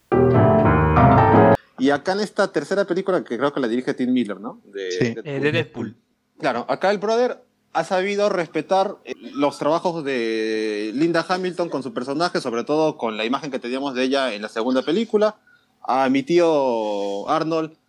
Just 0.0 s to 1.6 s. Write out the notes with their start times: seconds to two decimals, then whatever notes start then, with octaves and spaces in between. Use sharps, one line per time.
0.12 E1 G4
0.34 A#1 D3 A3
0.65 D#2
0.96 F#1 C2 G#2 F5 D6
1.18 A4 G5 A5 A#5
1.32 A2 F3 A#3 C#4 G#4 F#5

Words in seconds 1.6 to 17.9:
Y acá en esta tercera película, que creo que la dirige Tim Miller, ¿no? De, Sí. Deadpool. Eh, de Deadpool. Claro, acá el brother ha sabido respetar eh, los trabajos de Linda Hamilton con su personaje, sobre todo con la imagen que teníamos de ella en la segunda película. A mi tío Arnold,